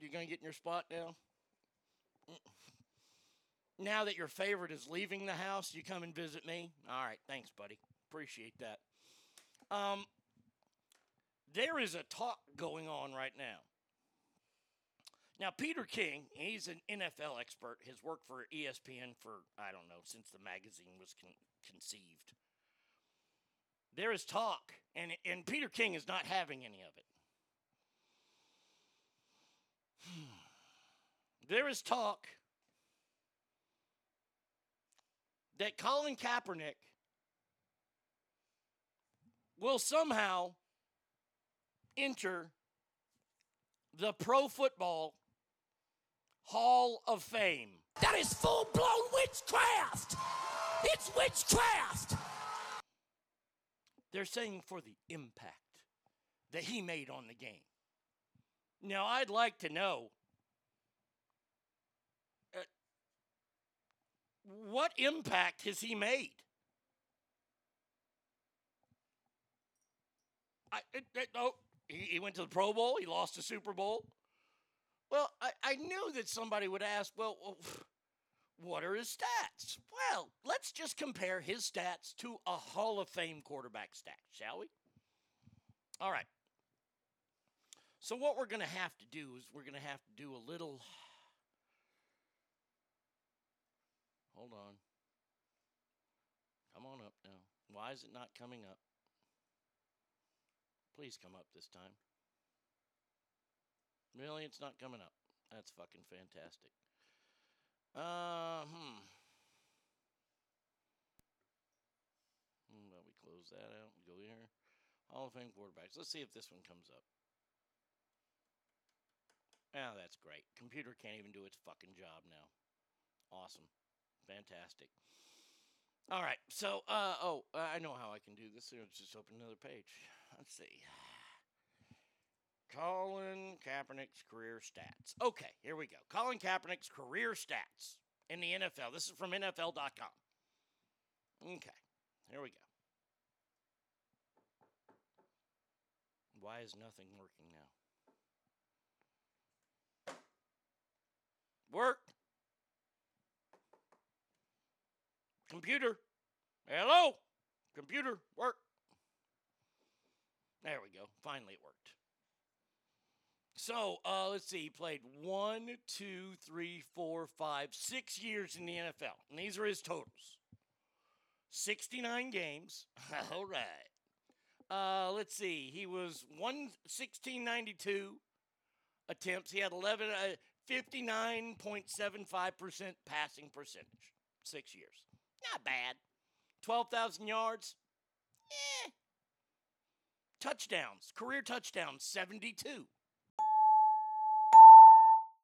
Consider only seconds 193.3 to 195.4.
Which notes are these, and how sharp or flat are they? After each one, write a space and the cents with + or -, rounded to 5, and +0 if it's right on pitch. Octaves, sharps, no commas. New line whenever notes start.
A5 -30
A5 +15